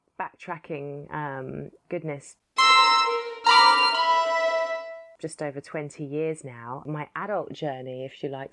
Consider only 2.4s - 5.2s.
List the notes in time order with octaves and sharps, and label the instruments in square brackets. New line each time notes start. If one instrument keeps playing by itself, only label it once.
[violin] A#5 E6 [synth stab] C6
[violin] A#4
[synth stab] A#5 B5 D6 [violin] F6
[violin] E5 [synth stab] B5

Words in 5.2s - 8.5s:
just over 20 years now. My adult journey, if you like,